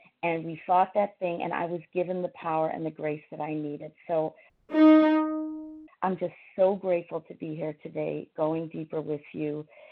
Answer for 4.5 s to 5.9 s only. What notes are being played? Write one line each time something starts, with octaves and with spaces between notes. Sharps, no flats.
D#4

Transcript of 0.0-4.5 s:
and we fought that thing, and I was given the power and the grace that I needed. So